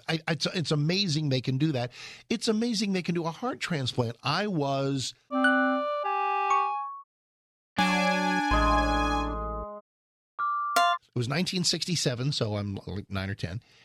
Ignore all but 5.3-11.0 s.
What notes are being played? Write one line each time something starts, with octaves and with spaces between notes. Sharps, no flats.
C4 D5
F#6
G4 G#5
C#6
F#3 D4 G#5
A1 G#3 C6
D6 F6
F5 C6 A6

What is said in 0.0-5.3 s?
I, it's, it's amazing they can do that. It's amazing they can do a heart transplant. I was,